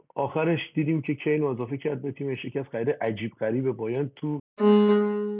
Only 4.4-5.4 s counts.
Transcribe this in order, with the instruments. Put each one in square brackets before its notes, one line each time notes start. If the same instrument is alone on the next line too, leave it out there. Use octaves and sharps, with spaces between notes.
[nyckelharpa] G#3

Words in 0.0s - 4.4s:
آخرش دیدیم که کین رو اضافه کرد به تیم شکست خیلی عجیب غریب بایرن تو